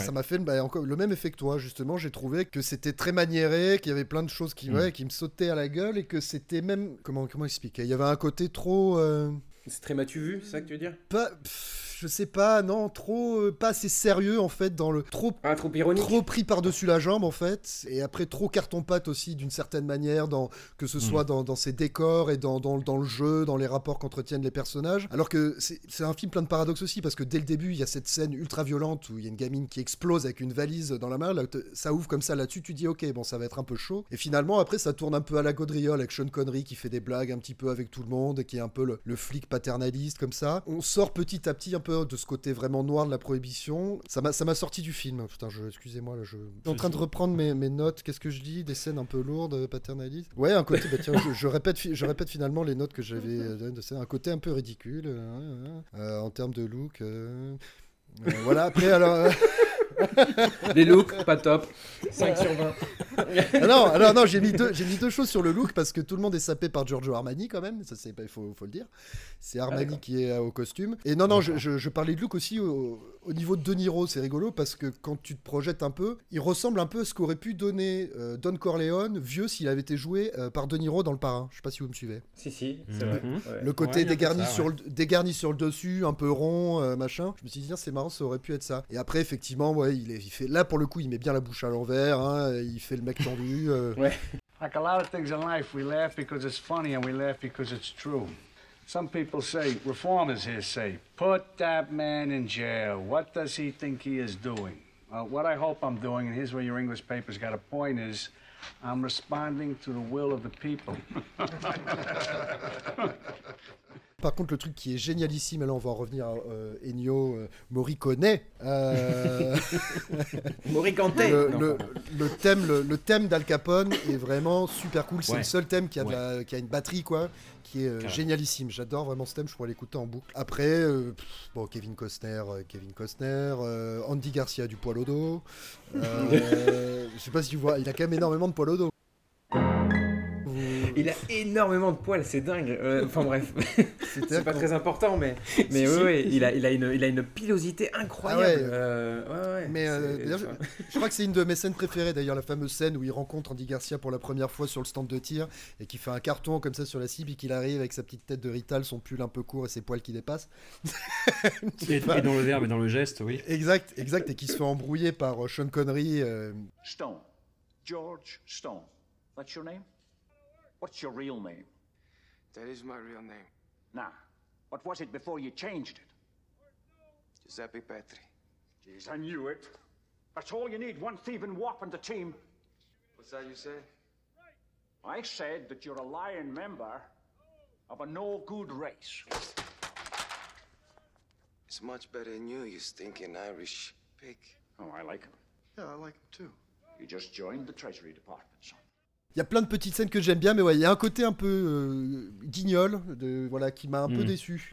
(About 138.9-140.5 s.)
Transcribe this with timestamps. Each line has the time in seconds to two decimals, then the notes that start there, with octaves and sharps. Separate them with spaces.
139.52 C2 F2 C3 G#3 A#5
139.91 G#6 B6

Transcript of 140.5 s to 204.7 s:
Vous... Il a énormément de poils, c'est dingue. Enfin bref, c'est pas très important, mais, mais oui, oui, il, a, il, a une, il a une pilosité incroyable. Ah ouais. Ouais, ouais, Mais je crois que c'est une de mes scènes préférées, d'ailleurs, la fameuse scène où il rencontre Andy Garcia pour la première fois sur le stand de tir et qui fait un carton comme ça sur la cible et qu'il arrive avec sa petite tête de Rital, son pull un peu court et ses poils qui dépassent. Et, et dans le verbe et dans le geste, oui. Exact, exact, et qui se fait embrouiller par euh, Sean Connery. euh, Stone. George Stone. That's your name? What's your real name? That is my real name. Nah. What was it before you changed it? Giuseppe Petri. Jeez, I knew it. That's all you need, one thieving wop on the team. What's that you said? I said that you're a lying member of a no-good race. It's much better than you, you stinking Irish pig. Oh, I like him. Yeah, I like him too. You just joined the Treasury Department, son. Il y a plein de petites scènes que j'aime bien, mais ouais, il y a un côté un peu euh, guignol, de, voilà, qui m'a un peu Mm. déçu.